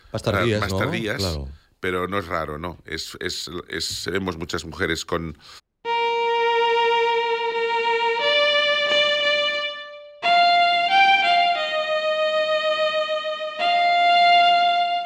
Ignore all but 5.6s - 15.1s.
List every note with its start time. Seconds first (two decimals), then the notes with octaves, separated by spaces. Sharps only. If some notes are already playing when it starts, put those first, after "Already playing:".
5.86 A#4
7.54 A#4
8.21 D5
8.89 D5
9.22 D5
10.23 F5
10.90 G5
11.24 F5
11.58 D#5
13.59 F5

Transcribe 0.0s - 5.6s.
Más tardías, pero no es raro, ¿no? Es, es, es- vemos muchas mujeres con,